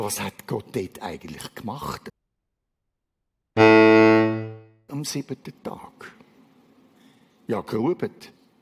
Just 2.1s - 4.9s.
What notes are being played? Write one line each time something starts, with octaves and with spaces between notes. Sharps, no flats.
A2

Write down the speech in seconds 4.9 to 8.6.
am siebten Tag? Ja, geruht.